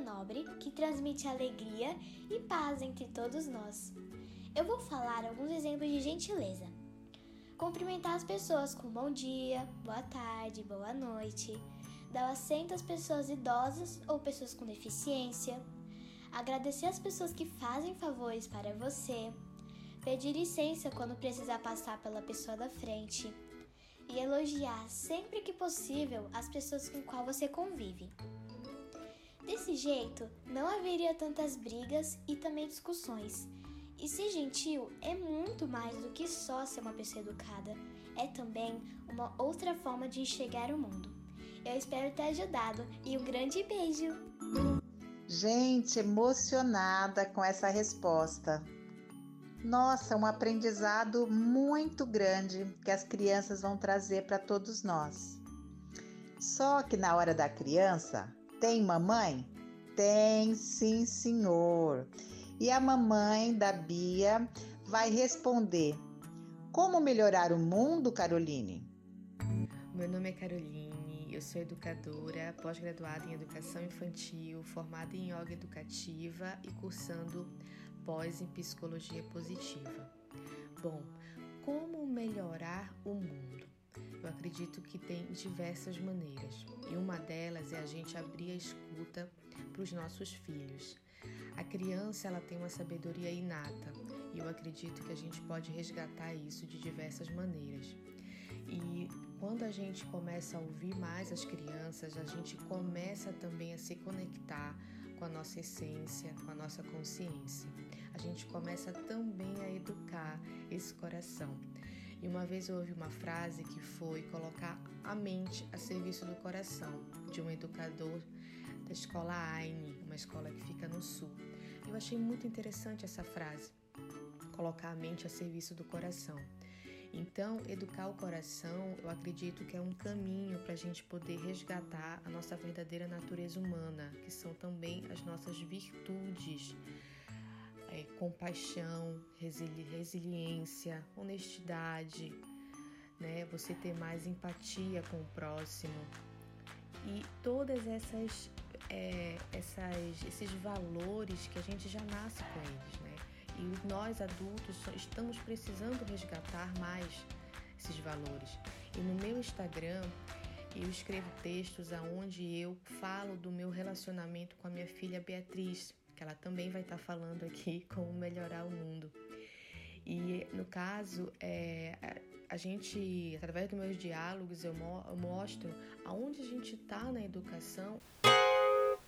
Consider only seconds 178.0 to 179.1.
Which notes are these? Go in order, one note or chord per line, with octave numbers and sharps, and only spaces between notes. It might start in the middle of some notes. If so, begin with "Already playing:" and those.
G#4 A#4 C5 F#5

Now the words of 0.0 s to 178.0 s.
nobre que transmite alegria e paz entre todos nós. Eu vou falar alguns exemplos de gentileza. Cumprimentar as pessoas com bom dia, boa tarde, boa noite. Dar assento às pessoas idosas ou pessoas com deficiência. Agradecer às pessoas que fazem favores para você. Pedir licença quando precisar passar pela pessoa da frente. E elogiar sempre que possível as pessoas com qual você convive. Desse jeito, não haveria tantas brigas e também discussões e ser gentil é muito mais do que só ser uma pessoa educada, é também uma outra forma de enxergar o mundo. Eu espero ter ajudado e um grande beijo! Gente, emocionada com essa resposta. Nossa, um aprendizado muito grande que as crianças vão trazer para todos nós. Só que na hora da criança, tem mamãe? Tem, sim, senhor. E a mamãe da Bia vai responder: Como melhorar o mundo, Caroline? Meu nome é Caroline, eu sou educadora, pós-graduada em educação infantil, formada em yoga educativa e cursando pós em psicologia positiva. Bom, como melhorar o mundo? Eu acredito que tem diversas maneiras e uma delas é a gente abrir a escuta para os nossos filhos. A criança ela tem uma sabedoria inata e eu acredito que a gente pode resgatar isso de diversas maneiras. E quando a gente começa a ouvir mais as crianças, a gente começa também a se conectar com a nossa essência, com a nossa consciência. A gente começa também a educar esse coração. E uma vez eu ouvi uma frase que foi colocar a mente a serviço do coração, de um educador da escola AINE, uma escola que fica no sul. Eu achei muito interessante essa frase, colocar a mente a serviço do coração. Então, educar o coração, eu acredito que é um caminho para a gente poder resgatar a nossa verdadeira natureza humana, que são também as nossas virtudes. É, compaixão, resili resiliência, honestidade, né? Você ter mais empatia com o próximo e todas essas, é, essas esses valores que a gente já nasce com eles, né? E nós adultos estamos precisando resgatar mais esses valores. E no meu Instagram eu escrevo textos aonde eu falo do meu relacionamento com a minha filha Beatriz, que ela também vai estar falando aqui como melhorar o mundo. E no caso, é, a gente, através dos meus diálogos, eu, mo eu mostro aonde a gente está na educação